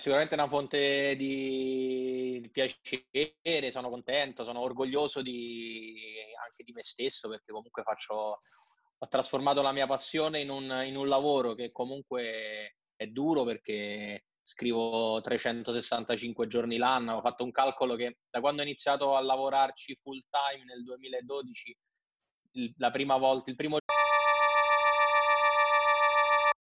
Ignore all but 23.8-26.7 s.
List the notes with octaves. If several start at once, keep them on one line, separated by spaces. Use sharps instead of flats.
D5 A5 A#5 D6